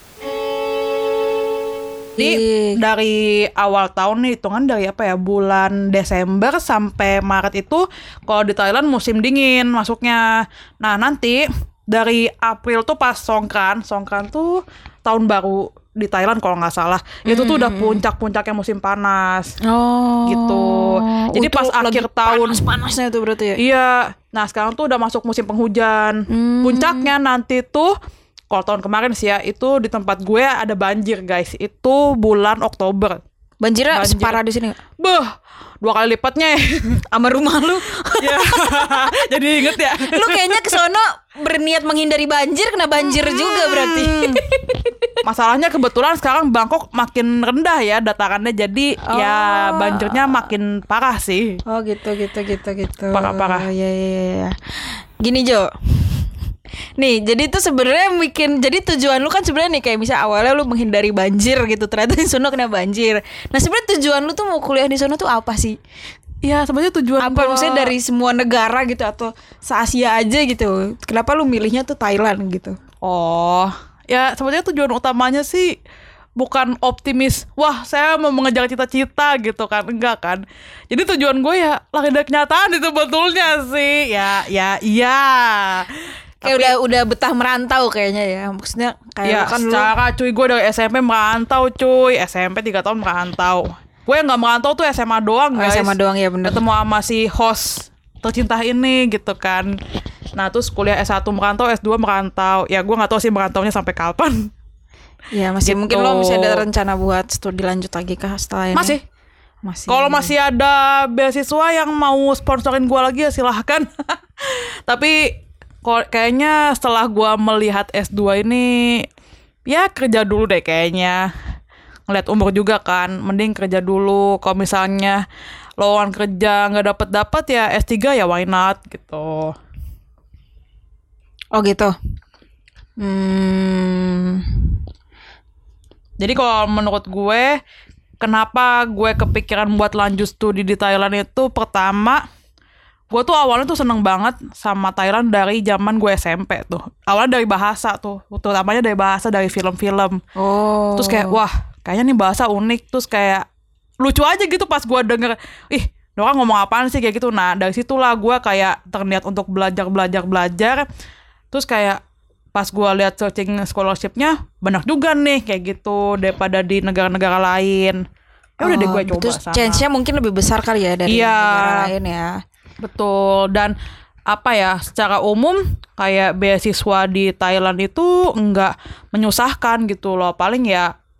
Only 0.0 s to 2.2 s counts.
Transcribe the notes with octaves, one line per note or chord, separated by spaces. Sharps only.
C#4 A4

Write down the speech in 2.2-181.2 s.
Jadi dari awal tahun nih hitungan dari apa ya bulan Desember sampai Maret itu kalau di Thailand musim dingin masuknya. Nah nanti dari April tuh pas Songkran, Songkran tuh tahun baru di Thailand kalau nggak salah. Itu tuh udah puncak-puncaknya musim panas. Oh. Gitu. Jadi pas akhir tahun panas-panasnya itu berarti ya. Iya. Nah, sekarang tuh udah masuk musim penghujan. Hmm. Puncaknya nanti tuh kalau tahun kemarin sih ya, itu di tempat gue ada banjir, guys. Itu bulan Oktober. Banjirnya Banjir. separah di sini? Beuh, dua kali lipatnya. sama rumah lu. ya. Jadi inget ya. lu kayaknya ke sono berniat menghindari banjir kena banjir juga berarti. Masalahnya kebetulan sekarang Bangkok makin rendah ya datarannya jadi ya Oh. banjirnya makin parah sih. Oh gitu gitu gitu gitu. Parah-parah. Ya ya ya. ya. Gini Jo. Nih, jadi itu sebenarnya bikin jadi tujuan lu kan sebenarnya nih kayak misal awalnya lu menghindari banjir gitu, ternyata di sono kena banjir. Nah, sebenarnya tujuan lu tuh mau kuliah di sono tuh apa sih? Ya sebenarnya tujuan Apa gua- maksudnya dari semua negara gitu atau se-Asia aja gitu. Kenapa lu milihnya tuh Thailand gitu? Oh, ya sebenarnya tujuan utamanya sih bukan optimis. Wah, saya mau mengejar cita-cita gitu kan. Enggak kan. Jadi tujuan gue ya lari dari kenyataan itu betulnya sih. Ya, ya, iya. Kayak udah udah betah merantau kayaknya ya. Maksudnya kayak Ya, lu kan lu secara cuy gue dari SMP merantau cuy. SMP 3 tahun merantau. Gue yang gak merantau tuh SMA doang Oh, guys. SMA doang ya bener. Ketemu sama si host tercinta ini gitu kan. Nah terus kuliah S1 merantau, S2 merantau. Ya gue gak tahu sih merantaunya sampai kapan. Ya masih Gitu. mungkin lo masih ada rencana buat studi lanjut lagi kah setelah ini? Masih. Masih. Kalau masih ada beasiswa yang mau sponsorin gue lagi ya silahkan. Tapi kayaknya setelah gue melihat S2 ini ya kerja dulu deh kayaknya. Ngeliat umur juga kan, mending kerja dulu. Kalau misalnya lowongan kerja nggak dapet dapet ya S3 ya why not gitu. Oh gitu. Hmm. Jadi kalau menurut gue, kenapa gue kepikiran buat lanjut studi di Thailand itu pertama, gue tuh awalnya tuh seneng banget sama Thailand dari zaman gue SMP tuh. Awalnya dari bahasa tuh, terutamanya dari bahasa dari film-film. Oh. Terus kayak wah, kayaknya nih bahasa unik. Terus kayak lucu aja gitu pas gue denger, ih, orang ngomong apaan sih kayak gitu. Nah dari situlah gue kayak terniat untuk belajar belajar belajar. Terus kayak pas gue lihat searching scholarshipnya banyak juga nih kayak gitu daripada di negara-negara lain. Ya udah deh gue Oh, coba Terus chance-nya mungkin lebih besar kali ya dari Iya. negara lain ya. Betul dan apa ya secara umum kayak beasiswa di Thailand itu enggak menyusahkan gitu loh paling ya